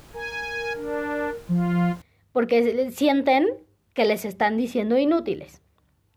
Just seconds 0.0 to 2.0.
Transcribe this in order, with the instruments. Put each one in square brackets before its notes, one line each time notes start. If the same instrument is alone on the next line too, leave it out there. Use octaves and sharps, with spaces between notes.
[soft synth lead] A#4 [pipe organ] G#5
[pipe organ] D4
[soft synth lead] F3 [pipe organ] F4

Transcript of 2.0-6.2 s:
porque sienten que les están diciendo inútiles.